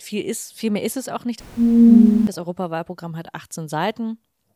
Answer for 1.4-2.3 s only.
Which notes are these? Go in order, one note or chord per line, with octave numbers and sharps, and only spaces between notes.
A#3
G#3